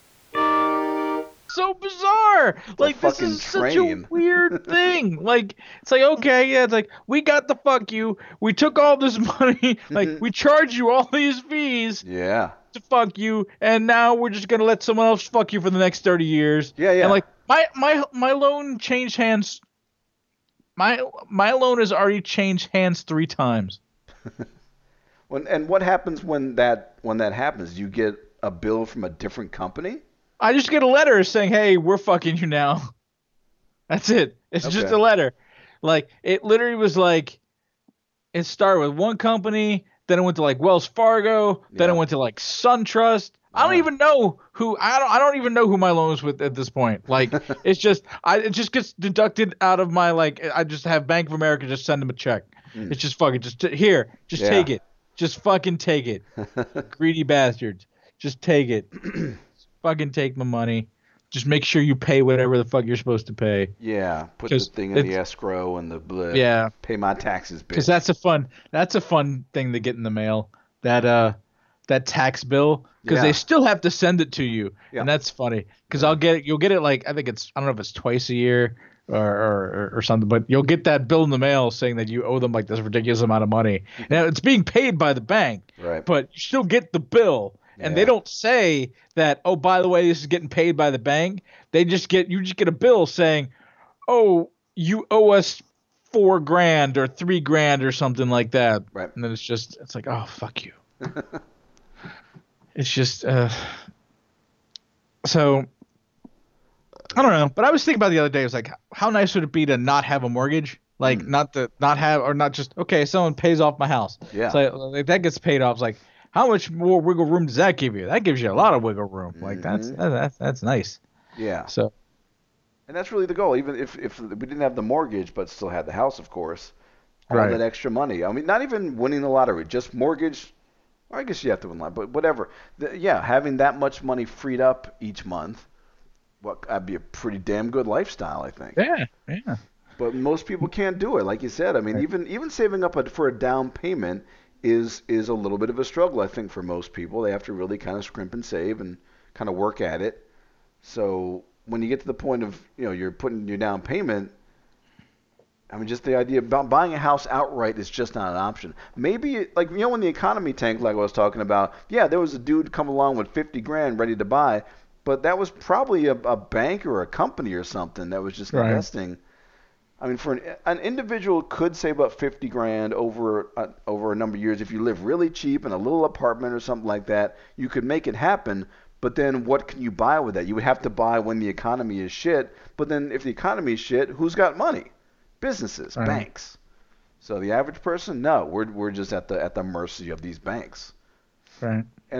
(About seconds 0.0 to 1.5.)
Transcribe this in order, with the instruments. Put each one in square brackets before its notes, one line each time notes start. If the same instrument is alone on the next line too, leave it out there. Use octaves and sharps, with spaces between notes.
[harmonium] D#4 G4 A#4 [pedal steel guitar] D5